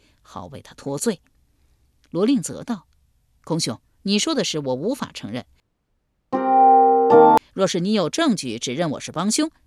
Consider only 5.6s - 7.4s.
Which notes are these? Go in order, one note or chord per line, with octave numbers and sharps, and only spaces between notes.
C4 G4 A#4
D#3 A#3 A5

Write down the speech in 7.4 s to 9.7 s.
若是你有证据指认我是帮凶，